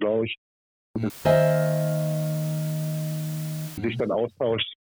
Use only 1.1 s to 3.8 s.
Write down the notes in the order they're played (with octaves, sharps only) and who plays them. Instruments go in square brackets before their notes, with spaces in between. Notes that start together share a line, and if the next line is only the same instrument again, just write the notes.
[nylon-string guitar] D#3 A#3 C5 D#5 E5 G#5